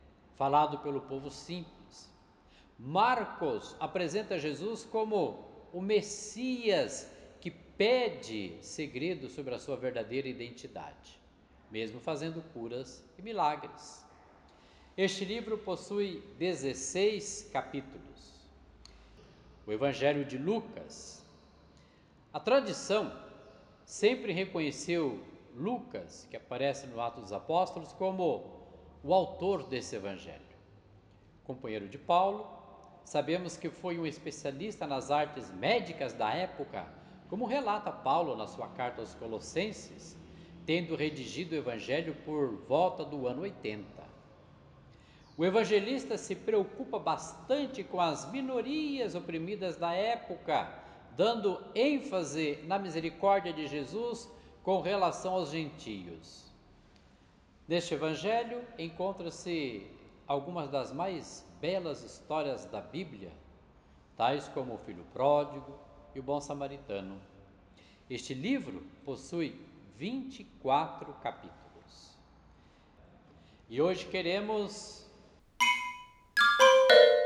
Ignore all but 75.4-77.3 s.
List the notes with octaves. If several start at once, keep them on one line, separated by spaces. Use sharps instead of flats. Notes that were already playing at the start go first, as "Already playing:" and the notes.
B5 C7 C#7 D#7
D6 F6 G#6
C5 B5 C6 D7
A#4 B4 D5 D#5 F5 F#6